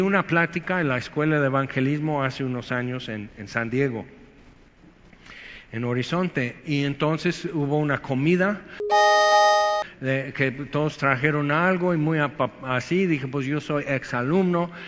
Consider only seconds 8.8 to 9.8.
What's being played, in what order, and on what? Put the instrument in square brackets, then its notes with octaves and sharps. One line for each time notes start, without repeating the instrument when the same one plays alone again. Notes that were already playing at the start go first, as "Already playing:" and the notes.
Already playing: [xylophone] G#4
[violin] D#5 [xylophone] G#5
[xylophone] G#5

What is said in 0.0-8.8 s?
una plática en la escuela de evangelismo hace unos años en, en San Diego en Horizonte. Y entonces hubo una comida